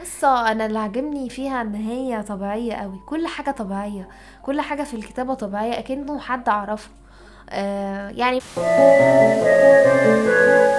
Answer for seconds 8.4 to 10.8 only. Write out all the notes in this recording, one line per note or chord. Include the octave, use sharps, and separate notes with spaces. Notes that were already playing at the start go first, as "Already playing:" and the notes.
F3 D5 E5
C#4
C3
A3
F3 C#5 D#5
C#4
C3 C5 D5
A3
F3 B4 C#5
C#4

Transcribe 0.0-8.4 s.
قصة أنا اللي عجبني فيها إن هي طبيعية قوي كل حاجة طبيعية كل حاجة في الكتابة طبيعية أكنه حد اعرفه آه، يعني